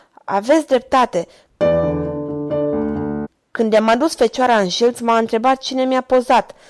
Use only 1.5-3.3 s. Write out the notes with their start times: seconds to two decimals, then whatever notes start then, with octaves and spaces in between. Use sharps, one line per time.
1.61 E2 D5
1.83 D3
2.05 D3
2.28 D3
2.50 D3 D5
2.73 D2
2.95 D2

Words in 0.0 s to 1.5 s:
aveți dreptate.